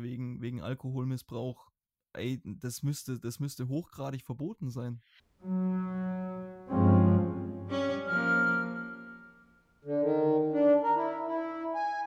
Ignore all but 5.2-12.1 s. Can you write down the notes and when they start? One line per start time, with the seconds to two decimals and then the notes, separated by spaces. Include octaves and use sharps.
5.42 F#3
6.68 G2 F3 G3 G#3 C4 C#4
7.68 G3 C#4 C#5
8.07 F3 A#3 F6
9.85 D3
10.02 D#3
10.53 D4
10.83 A#4
10.96 E4
11.28 E4
11.75 G#5